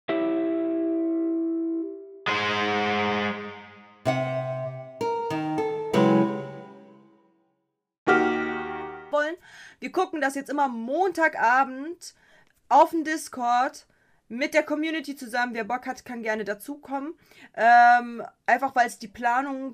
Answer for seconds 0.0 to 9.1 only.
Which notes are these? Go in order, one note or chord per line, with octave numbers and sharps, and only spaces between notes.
E4 G4 C#5 E5
G#3 C5
C3 E5 F#5
A#4
D#3
A4
C#3 F#3 G#3 E4 G4 B4
D#2 D#3 F#4 G4 F6